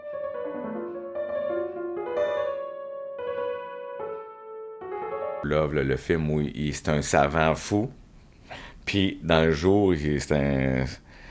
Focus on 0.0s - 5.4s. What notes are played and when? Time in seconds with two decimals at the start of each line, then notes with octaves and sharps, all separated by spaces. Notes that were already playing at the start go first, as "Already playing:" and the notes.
Already playing: D5
0.13 C#5
0.24 C#5
0.34 B4
0.44 D4
0.54 B3
0.64 A3
0.74 F4
0.94 C#5
1.15 D5
1.29 D5
1.35 C#5
1.49 F4
1.56 F#4
1.76 F4
1.97 G#4
2.06 B4
2.17 D5
2.26 C#5
2.37 C#5
3.18 B4
3.27 C#5
3.38 B4
3.99 A4
4.81 F#4
4.91 G#4
5.02 A4
5.12 C#5
5.22 D5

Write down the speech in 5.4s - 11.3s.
Love, le film où il, c'est un savant fou. Puis dans le jour, c'est un...